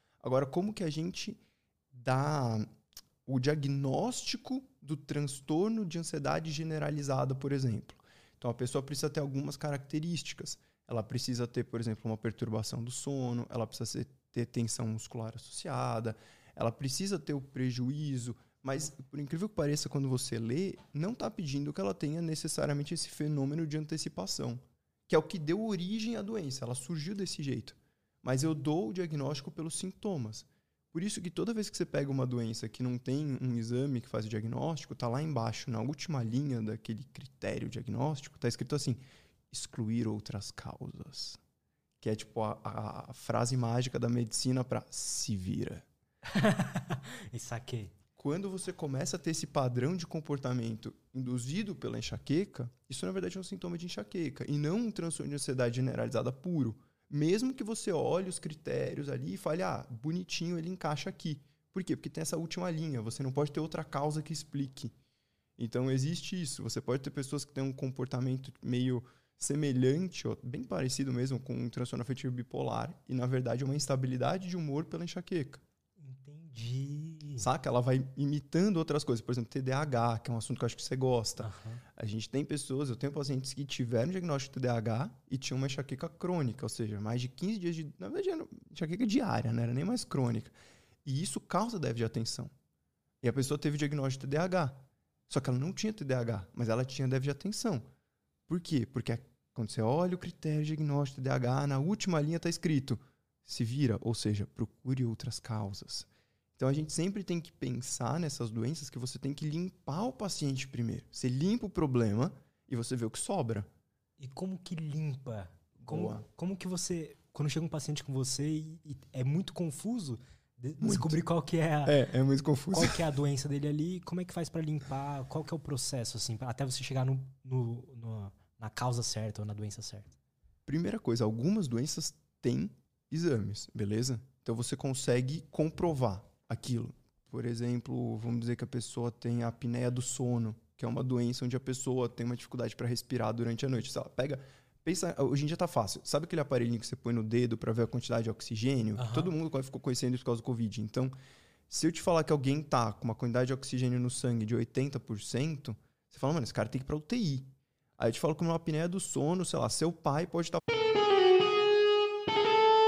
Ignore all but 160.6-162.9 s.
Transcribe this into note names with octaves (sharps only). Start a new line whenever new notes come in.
A#4
A4
G#4
G4
F#4
G#4
A4
G#4
A4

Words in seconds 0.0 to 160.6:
Agora, como que a gente dá o diagnóstico do transtorno de ansiedade generalizada, por exemplo? Então a pessoa precisa ter algumas características. Ela precisa ter, por exemplo, uma perturbação do sono, ela precisa ter tensão muscular associada, ela precisa ter o prejuízo, mas por incrível que pareça, quando você lê, não está pedindo que ela tenha necessariamente esse fenômeno de antecipação que é o que deu origem à doença. Ela surgiu desse jeito. Mas eu dou o diagnóstico pelos sintomas. Por isso que toda vez que você pega uma doença que não tem um exame que faz o diagnóstico, tá lá embaixo, na última linha daquele critério diagnóstico, tá escrito assim: excluir outras causas. Que é tipo a, a frase mágica da medicina para se vira. e saquei quando você começa a ter esse padrão de comportamento induzido pela enxaqueca, isso na verdade é um sintoma de enxaqueca e não um transtorno de ansiedade generalizada puro. Mesmo que você olhe os critérios ali e fale, ah, bonitinho, ele encaixa aqui. Por quê? Porque tem essa última linha, você não pode ter outra causa que explique. Então existe isso. Você pode ter pessoas que têm um comportamento meio semelhante, ou bem parecido mesmo com um transtorno afetivo bipolar, e na verdade é uma instabilidade de humor pela enxaqueca. Entendi. Saca? Ela vai imitando outras coisas. Por exemplo, TDAH, que é um assunto que eu acho que você gosta. Uhum. A gente tem pessoas, eu tenho pacientes que tiveram diagnóstico de TDAH e tinham uma enxaqueca crônica, ou seja, mais de 15 dias de. Na verdade, era enxaqueca diária, não era nem mais crônica. E isso causa déficit de atenção. E a pessoa teve diagnóstico de TDAH. Só que ela não tinha TDAH, mas ela tinha déficit de atenção. Por quê? Porque quando você olha o critério de diagnóstico de TDAH, na última linha está escrito se vira, ou seja, procure outras causas. Então a gente sempre tem que pensar nessas doenças que você tem que limpar o paciente primeiro. Você limpa o problema e você vê o que sobra. E como que limpa? Como, como que você. Quando chega um paciente com você e, e é muito confuso, descobrir qual que é a, é, é muito confuso. qual que é a doença dele ali, como é que faz para limpar, qual que é o processo, assim, até você chegar no, no, no, na causa certa ou na doença certa? Primeira coisa, algumas doenças têm exames, beleza? Então você consegue comprovar aquilo. Por exemplo, vamos dizer que a pessoa tem a apneia do sono, que é uma doença onde a pessoa tem uma dificuldade para respirar durante a noite. Se ela pega Pensa, hoje em dia tá fácil. Sabe aquele aparelhinho que você põe no dedo para ver a quantidade de oxigênio? Uhum. Todo mundo ficou conhecendo isso por causa do Covid. Então, se eu te falar que alguém tá com uma quantidade de oxigênio no sangue de 80%, você fala, mano, esse cara tem que ir pra UTI. Aí eu te falo que uma apneia do sono, sei lá, seu pai pode estar